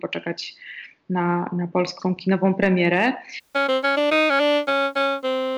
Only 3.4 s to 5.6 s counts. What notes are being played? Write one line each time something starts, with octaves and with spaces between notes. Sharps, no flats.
C#4
C4
C#4
D4
D#4
C#4
D4
C#4
C#4
C4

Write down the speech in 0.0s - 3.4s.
poczekać na, na polską kinową premierę.